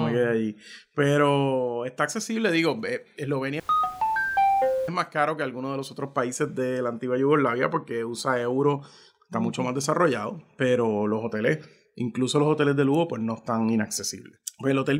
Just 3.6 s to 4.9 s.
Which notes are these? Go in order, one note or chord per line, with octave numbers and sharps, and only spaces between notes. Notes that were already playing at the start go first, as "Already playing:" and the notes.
D#6
F#5
A5
G6
G5
C5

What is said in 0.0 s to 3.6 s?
me quedé allí. Pero está accesible, digo, eh, Eslovenia